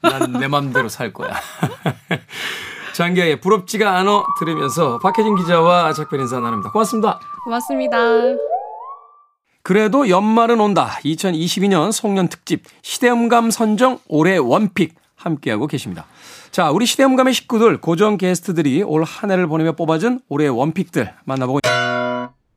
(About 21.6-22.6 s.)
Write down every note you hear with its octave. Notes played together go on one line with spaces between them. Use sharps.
B2 B4 F5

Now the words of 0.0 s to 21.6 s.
난 내 맘대로 살 거야. 장기의 부럽지가 않아 들으면서 박혜진 기자와 작별 인사 나눕니다. 고맙습니다. 고맙습니다. 그래도 연말은 온다. 2022년 송년 특집 시대음감 선정 올해 원픽 함께하고 계십니다. 자, 우리 시대음감의 식구들, 고정 게스트들이 올 한 해를 보내며 뽑아준 올해의 one pick들 만나보고